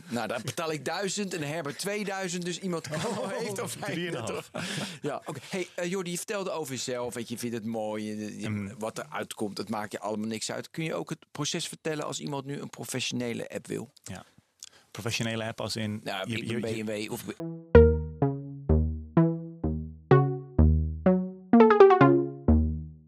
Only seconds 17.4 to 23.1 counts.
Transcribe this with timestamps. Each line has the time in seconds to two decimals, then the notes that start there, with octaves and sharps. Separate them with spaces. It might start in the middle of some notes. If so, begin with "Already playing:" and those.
Already playing: E3
17.75 D#2 A#4
18.22 C#3
18.69 D#2
19.17 E3
19.64 D#2
20.11 C#3 F#4
20.59 D#2
21.06 F#3
21.53 A#3
21.60 A4
21.70 G#4
21.80 G4
21.90 F#4
22.01 C#3 F4
22.48 D#2